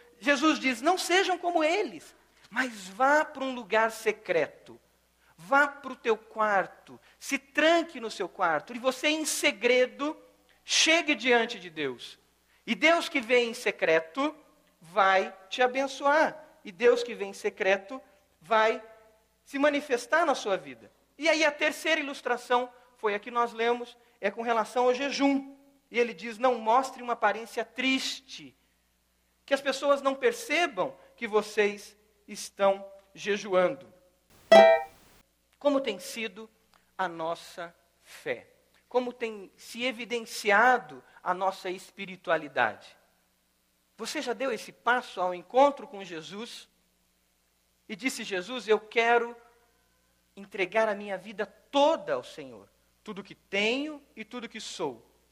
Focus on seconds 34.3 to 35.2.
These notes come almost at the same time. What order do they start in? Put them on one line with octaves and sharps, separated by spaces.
E5 G5 A#4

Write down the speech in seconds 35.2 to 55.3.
Como tem sido a nossa fé? Como tem se evidenciado a nossa espiritualidade? Você já deu esse passo ao encontro com Jesus? E disse Jesus: Eu quero entregar a minha vida toda ao Senhor, tudo que tenho e tudo que sou.